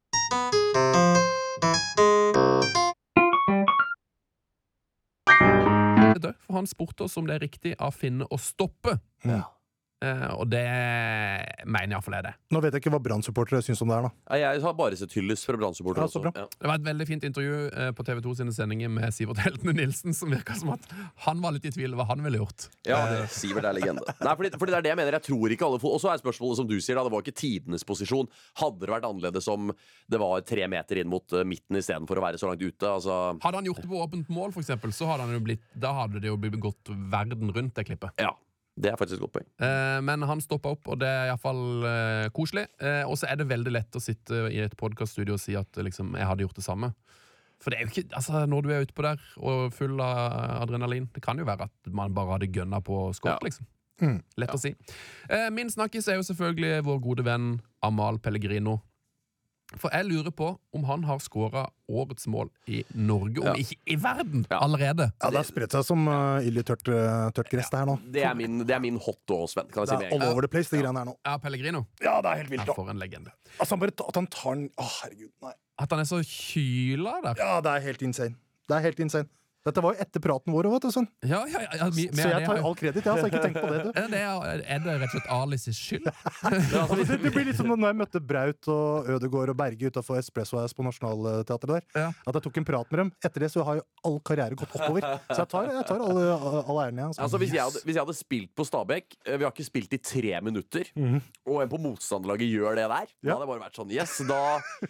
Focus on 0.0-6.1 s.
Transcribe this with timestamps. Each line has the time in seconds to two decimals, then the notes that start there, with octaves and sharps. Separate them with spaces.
0.13 A#5
0.31 B3
0.52 G#4
0.75 C3
0.94 F3
1.15 C5
1.62 E3
1.74 G#5
1.98 G#3
2.34 C2
2.62 G5
2.75 F4
3.17 F4
3.33 C#6
3.48 G3
3.68 C#6
3.79 F6
5.27 D6 G6 A#6 C7
5.40 B1 G2
5.66 G#2
5.97 A2 A3